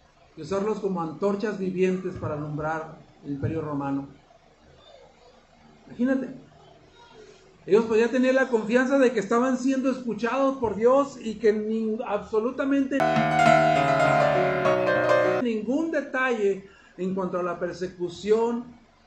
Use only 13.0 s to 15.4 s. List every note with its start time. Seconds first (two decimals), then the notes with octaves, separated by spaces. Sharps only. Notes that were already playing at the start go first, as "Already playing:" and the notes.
Already playing: D#2 E5 F#5
13.16 D#2
13.31 F#5
13.39 F5
13.46 D#2 E5 F#5
13.75 C#3 F5
13.88 E5
13.99 D#5 F5
14.05 D2
14.20 D5 E5
14.35 F#3
14.65 B1 C#5 D#5
14.86 C5 D5
14.95 B1
15.04 D#5
15.09 C5 D5
15.24 F#3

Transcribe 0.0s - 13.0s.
y usarlos como antorchas vivientes para alumbrar el imperio romano. Imagínate. Ellos podían tener la confianza de que estaban siendo escuchados por Dios y que absolutamente